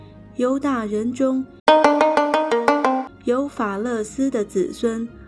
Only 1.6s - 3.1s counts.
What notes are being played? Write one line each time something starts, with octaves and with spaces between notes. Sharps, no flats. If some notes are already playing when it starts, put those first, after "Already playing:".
D#4
D4
D#4
D4
D#4
A#3
D4
C4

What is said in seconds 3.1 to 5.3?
有法勒斯的子孙